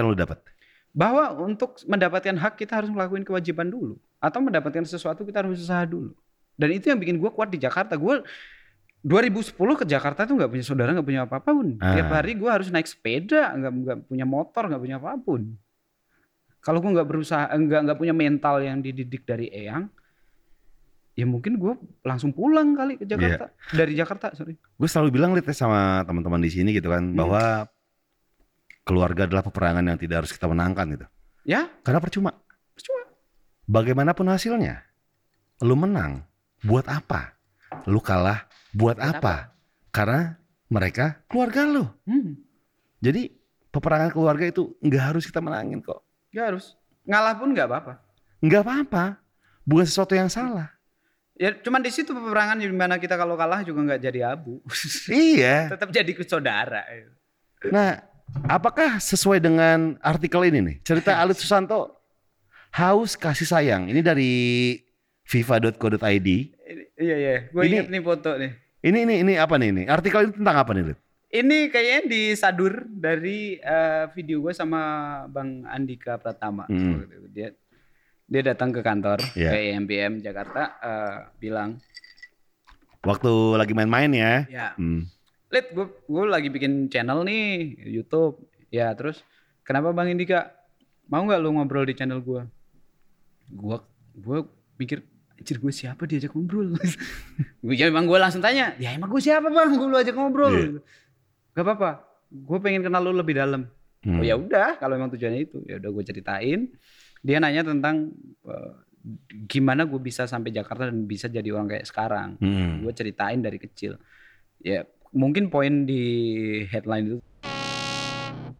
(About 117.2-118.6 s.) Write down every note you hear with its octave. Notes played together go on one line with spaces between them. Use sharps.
B2 D#3 G3 C#4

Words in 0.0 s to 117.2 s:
yang lu dapat? bahwa untuk mendapatkan hak kita harus melakukan kewajiban dulu. Atau mendapatkan sesuatu kita harus usaha dulu. Dan itu yang bikin gue kuat di Jakarta. Gue 2010 ke Jakarta tuh nggak punya saudara nggak punya apa-apapun Ah. tiap hari gue harus naik sepeda nggak nggak punya motor nggak punya apa pun. Kalau gue nggak berusaha nggak nggak punya mental yang dididik dari Eyang ya mungkin gue langsung pulang kali ke Jakarta dari Jakarta sorry Gue selalu bilang ya, sama teman-teman di sini gitu kan Hmm. bahwa keluarga adalah peperangan yang tidak harus kita menangkan gitu. ya Karena percuma. percuma Bagaimanapun hasilnya, lu menang buat apa? Lu kalah buat Buat apa? Karena mereka keluarga lu. hmm, Jadi peperangan keluarga itu nggak harus kita menangin kok. nggak harus ngalah pun nggak apa-apa Nggak apa-apa. Bukan sesuatu yang salah. Ya cuman di situ peperangan di mana kita kalau kalah juga nggak jadi abu. iya. Tetap jadi saudara. Nah, apakah sesuai dengan artikel ini nih? Cerita Alit Susanto haus kasih sayang. Ini dari viva.co.id. Ini- Iya iya, gue Ini- inget nih foto nih. Ini ini ini apa nih ini? Artikel ini tentang apa nih, Lit? Ini kayaknya disadur dari eh, video gue sama Bang Andika Pratama. Hmm. Dia dia datang ke kantor Iya. ke IMBM Jakarta eh, bilang, Waktu lagi main-main ya. ya, Hmm. Lid, gue gue lagi bikin channel nih YouTube. Ya terus kenapa Bang Indika mau nggak lu ngobrol di channel gue? Gue gue pikir Anjir gue siapa diajak ngobrol? gue ya emang gue langsung tanya, ya emang gue siapa bang? Gue lu ajak ngobrol. Iya. Gak apa-apa, gue pengen kenal lu lebih dalam. Hmm. Oh ya udah, kalau emang tujuannya itu, ya udah gue ceritain. Dia nanya tentang eh, gimana gue bisa sampai Jakarta dan bisa jadi orang kayak sekarang. Hmm. Gue ceritain dari kecil. Ya mungkin poin di headline itu